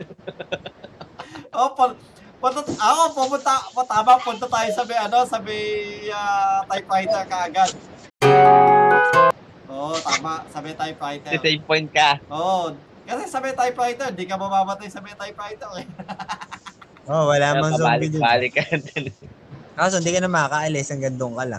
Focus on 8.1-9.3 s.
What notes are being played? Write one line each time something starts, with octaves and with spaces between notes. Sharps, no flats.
C#3 F#3 B3 G4
G#4
G#4
B4
E3 C5